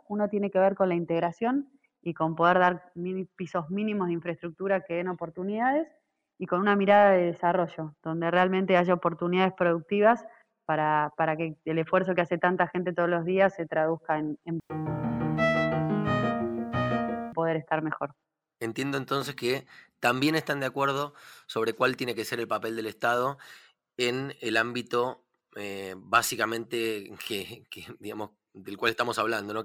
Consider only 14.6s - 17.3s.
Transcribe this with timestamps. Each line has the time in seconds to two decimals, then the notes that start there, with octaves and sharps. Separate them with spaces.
14.70 D#3
14.86 E1
15.03 D#2
15.20 D#3
15.38 D#2 E5
15.54 D#3
15.72 D#3
15.89 G#3
16.05 B1 D#5
16.23 A#3
16.40 A#2
16.57 A#3
16.73 B1 D#5
16.91 A#3
17.08 A#3